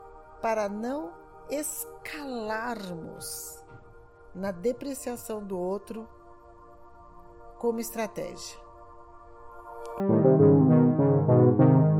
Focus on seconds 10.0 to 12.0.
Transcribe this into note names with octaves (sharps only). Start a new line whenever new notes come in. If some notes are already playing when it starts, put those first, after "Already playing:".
Already playing: G3
A2 D#3
C3
G#2 C#3
C3
B2 D#3
G#2 C#3
G#2 B2
C3 D#3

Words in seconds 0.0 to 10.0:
para não escalarmos na depreciação do outro como estratégia.